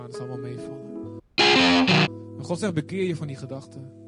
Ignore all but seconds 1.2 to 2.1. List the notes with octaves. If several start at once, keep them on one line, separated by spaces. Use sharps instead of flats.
F4 G#4
C4 A4
D#3 F#3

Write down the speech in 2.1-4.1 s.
Maar God zegt, bekeer je van die gedachten.